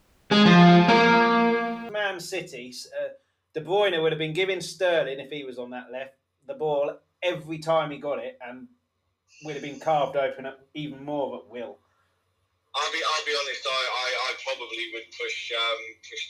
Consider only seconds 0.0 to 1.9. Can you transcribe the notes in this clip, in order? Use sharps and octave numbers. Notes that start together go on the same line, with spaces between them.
G#3 G#4
F3 F4
A#3 A#4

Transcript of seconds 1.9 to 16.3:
Man City, uh, De Bruyne would have been giving Sterling, if he was on that left, the ball every time he got it and would have been carved open at even more at will. I'll be I'll be honest. I, I, I probably would push um, push